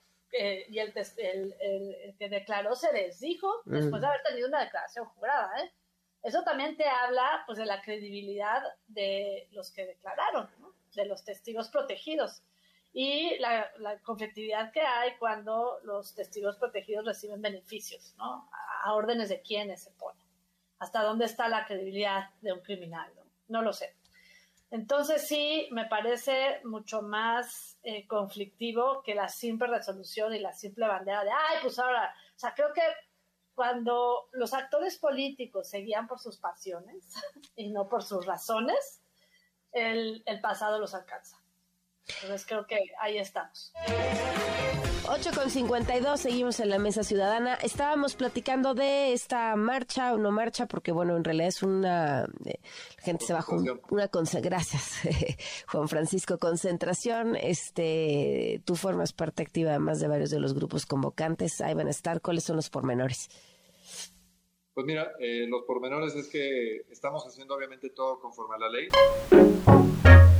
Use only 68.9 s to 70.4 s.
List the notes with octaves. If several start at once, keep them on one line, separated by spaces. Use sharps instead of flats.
C#5 C6
F#3 G#3 D#4 F#4
A2 D#3 G3 C#4 F#4
F2 A#4 C#5 D#5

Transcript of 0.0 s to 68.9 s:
eh, y el, el, que declaró se desdijo mm. después de haber tenido una declaración jurada, ¿eh? Eso también te habla pues de la credibilidad de los que declararon, ¿no? de los testigos protegidos y la, la, conflictividad que hay cuando los testigos protegidos reciben beneficios, ¿no? A, órdenes de quiénes se ponen. ¿Hasta dónde está la credibilidad de un criminal? No, lo sé. Entonces sí, me parece mucho más eh, conflictivo que la simple resolución y la simple bandera de, ay, pues ahora, o sea, creo que cuando los actores políticos se guían por sus pasiones y no por sus razones, el, el pasado los alcanza. Entonces creo que ahí estamos. 8 con 52, seguimos en la mesa ciudadana. Estábamos platicando de esta marcha o no marcha, porque bueno, en realidad es una. Eh, la gente se bajó una. Gracias, Juan Francisco. Concentración. Este, tú formas parte activa además de varios de los grupos convocantes. Ahí van a estar. ¿Cuáles son los pormenores? Pues mira, eh, los pormenores es que estamos haciendo obviamente todo conforme a la ley,